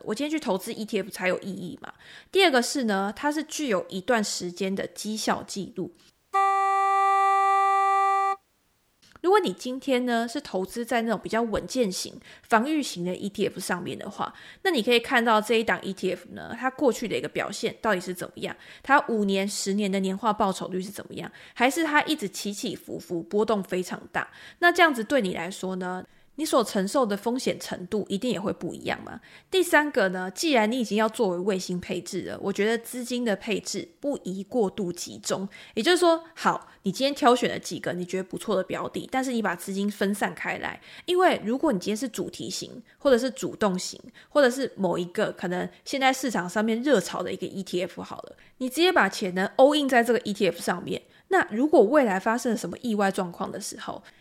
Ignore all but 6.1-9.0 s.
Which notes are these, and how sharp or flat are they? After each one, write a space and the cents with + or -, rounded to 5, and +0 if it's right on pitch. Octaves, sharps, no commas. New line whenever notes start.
G4 +0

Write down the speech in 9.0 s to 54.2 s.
如果你今天呢是投资在那种比较稳健型、防御型的 ETF 上面的话，那你可以看到这一档 ETF 呢，它过去的一个表现到底是怎么样？它五年、十年的年化报酬率是怎么样？还是它一直起起伏伏、波动非常大？那这样子对你来说呢？你所承受的风险程度一定也会不一样嘛。第三个呢，既然你已经要作为卫星配置了，我觉得资金的配置不宜过度集中。也就是说，好，你今天挑选了几个你觉得不错的标的，但是你把资金分散开来，因为如果你今天是主题型，或者是主动型，或者是某一个可能现在市场上面热炒的一个 ETF 好了，你直接把钱呢 all in 在这个 ETF 上面，那如果未来发生了什么意外状况的时候，